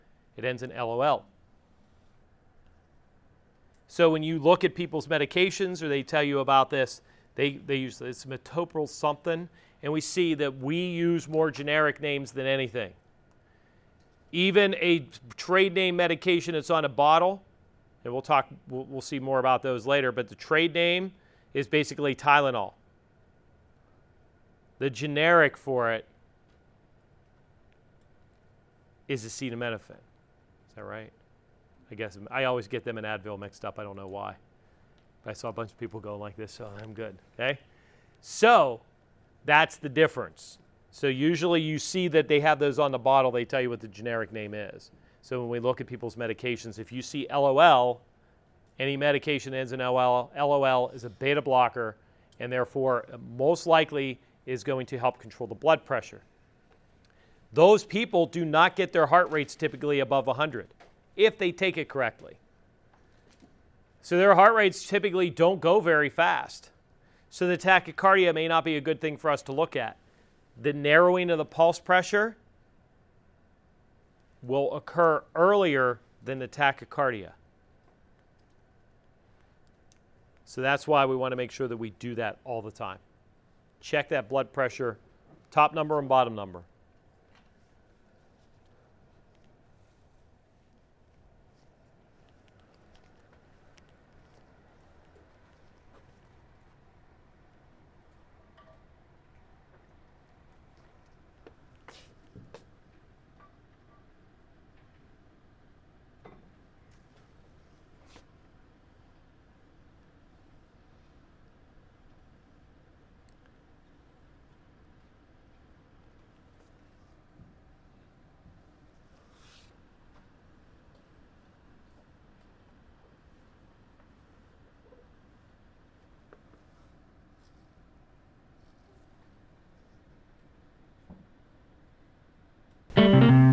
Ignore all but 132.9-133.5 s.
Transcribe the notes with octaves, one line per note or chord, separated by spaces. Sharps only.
G3 A3
C3
A#3
C3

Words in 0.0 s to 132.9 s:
it ends in LOL. So when you look at people's medications or they tell you about this, they, they use it's metoprolol something, and we see that we use more generic names than anything. Even a trade name medication that's on a bottle, and we'll talk, we'll, we'll see more about those later, but the trade name is basically Tylenol. The generic for it is acetaminophen. Is that right? I guess I always get them and Advil mixed up. I don't know why. But I saw a bunch of people going like this, so I'm good. Okay? So that's the difference. So usually you see that they have those on the bottle, they tell you what the generic name is. So when we look at people's medications, if you see LOL, any medication that ends in LOL, LOL is a beta blocker and therefore most likely is going to help control the blood pressure. Those people do not get their heart rates typically above 100 if they take it correctly. So their heart rates typically don't go very fast. So the tachycardia may not be a good thing for us to look at. The narrowing of the pulse pressure will occur earlier than the tachycardia. So that's why we want to make sure that we do that all the time. Check that blood pressure, top number and bottom number.